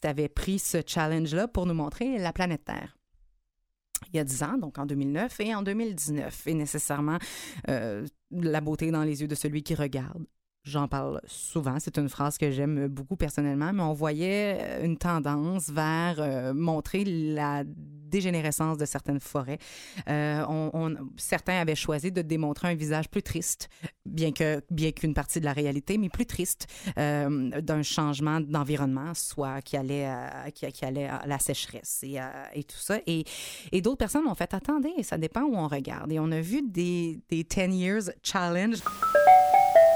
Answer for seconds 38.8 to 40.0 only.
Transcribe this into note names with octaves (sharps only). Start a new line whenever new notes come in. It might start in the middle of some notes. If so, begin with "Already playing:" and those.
D#6
E6
D5
F#5
G5
E5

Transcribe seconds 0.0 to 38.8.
avaient pris ce challenge-là pour nous montrer la planète Terre. Il y a 10 ans, donc en 2009 et en 2019. Et nécessairement, euh, la beauté dans les yeux de celui qui regarde. J'en parle souvent, c'est une phrase que j'aime beaucoup personnellement, mais on voyait euh, une tendance vers euh, montrer la dégénérescence de certaines forêts. Euh, on- certains avaient choisi de démontrer un visage plus triste, bien que bien qu'une partie de la réalité, mais plus triste d'un changement d'environnement, soit qui allait à, qui, allait la sécheresse et, et tout ça. Et, et d'autres personnes ont fait attendez, ça dépend où on regarde. Et on a vu des, des 10 Years Challenge